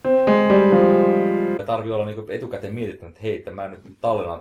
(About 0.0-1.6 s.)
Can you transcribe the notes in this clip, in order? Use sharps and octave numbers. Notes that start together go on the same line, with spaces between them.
C4
G#3
G3
F3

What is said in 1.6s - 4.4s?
ei tarvi olla niinku etukäteen mietitty, että hei, että mä nyt tallennan